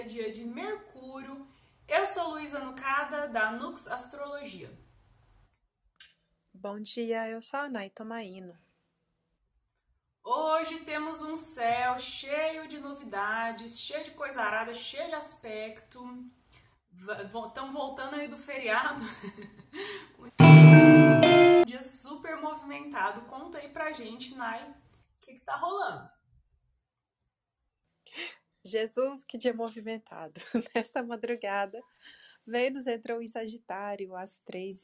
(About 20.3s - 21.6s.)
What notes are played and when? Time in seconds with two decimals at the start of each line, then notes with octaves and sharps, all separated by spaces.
20.40 B2 D3 D#3 E4
20.73 D#4
21.23 F4 D#5 F5